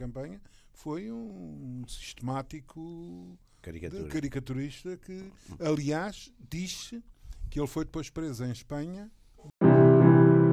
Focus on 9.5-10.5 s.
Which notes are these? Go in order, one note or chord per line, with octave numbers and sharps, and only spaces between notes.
C3 E3 G3
C3 E3 G3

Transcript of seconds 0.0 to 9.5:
campanha foi um sistemático caricaturista que, aliás, disse que ele foi depois preso em Espanha